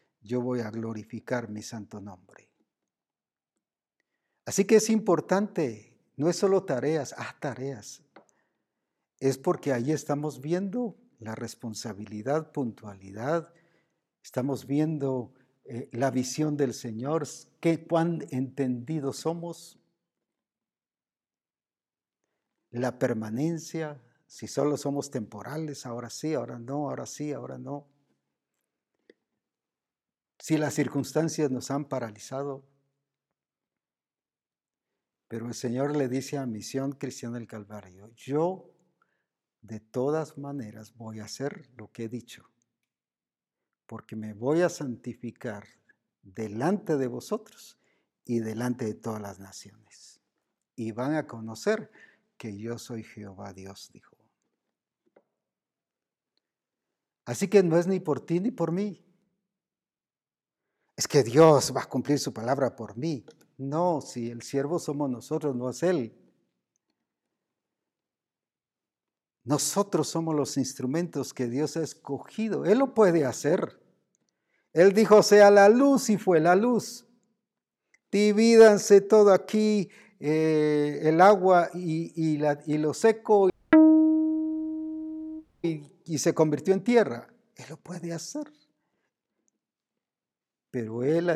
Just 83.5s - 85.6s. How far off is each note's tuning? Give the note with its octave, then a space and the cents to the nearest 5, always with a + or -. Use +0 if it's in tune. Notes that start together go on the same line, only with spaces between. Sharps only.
D#4 +20